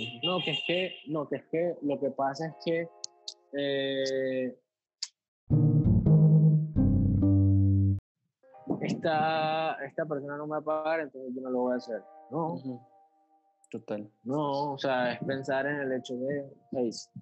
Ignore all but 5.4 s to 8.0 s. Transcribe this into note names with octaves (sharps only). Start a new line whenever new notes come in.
A#2 D3 D#3
A1 F#2 A2
D#3 E3 G#3
F1 G2 C4
G2 D4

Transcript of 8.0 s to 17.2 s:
esta, esta persona no me va a pagar, entonces yo no lo voy a hacer. No. Total. no, o sea, es pensar en el hecho de, hey,